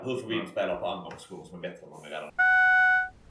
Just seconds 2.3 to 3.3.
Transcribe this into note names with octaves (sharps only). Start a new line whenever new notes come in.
F#5